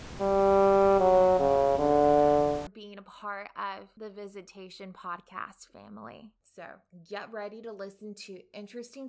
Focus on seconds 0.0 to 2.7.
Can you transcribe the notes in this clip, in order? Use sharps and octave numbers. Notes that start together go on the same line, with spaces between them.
G3
F#3
C#3
D3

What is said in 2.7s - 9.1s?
being a part of the Visitation Podcast family. So, get ready to listen to interesting